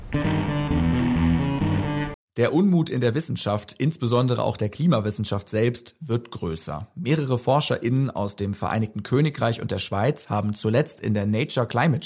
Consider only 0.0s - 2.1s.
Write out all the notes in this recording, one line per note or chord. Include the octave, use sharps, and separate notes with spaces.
D3
G2 D#3
D3
E2 D3
B2
E3
E2
C#3
G2 D#3
D3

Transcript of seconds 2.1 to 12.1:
Der Unmut in der Wissenschaft, insbesondere auch der Klimawissenschaft selbst, wird größer. Mehrere ForscherInnen aus dem Vereinigten Königreich und der Schweiz haben zuletzt in der Nature Climate